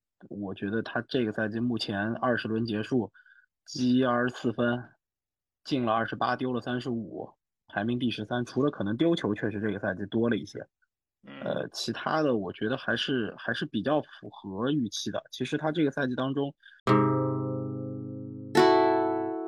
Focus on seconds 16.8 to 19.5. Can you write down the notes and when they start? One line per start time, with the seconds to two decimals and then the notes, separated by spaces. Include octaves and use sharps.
16.87 G#2 C3
18.55 E4 F#4 A4